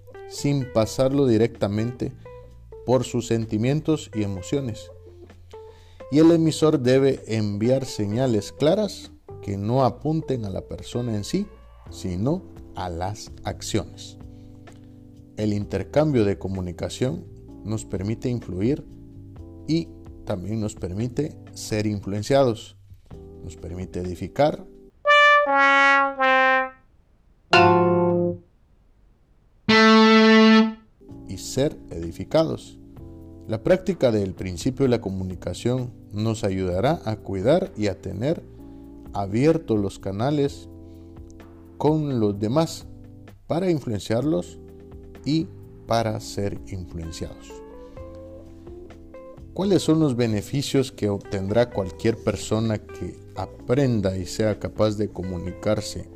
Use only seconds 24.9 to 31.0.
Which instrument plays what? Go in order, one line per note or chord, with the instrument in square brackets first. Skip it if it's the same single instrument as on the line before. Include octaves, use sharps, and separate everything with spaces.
[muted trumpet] D5
C#4
C4
[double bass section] G#2 [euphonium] F3 [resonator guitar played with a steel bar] F4 F#4 A5 [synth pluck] F5
[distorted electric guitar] A3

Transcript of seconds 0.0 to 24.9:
sin pasarlo directamente por sus sentimientos y emociones. Y el emisor debe enviar señales claras que no apunten a la persona en sí, sino a las acciones. El intercambio de comunicación nos permite influir y también nos permite ser influenciados, nos permite edificar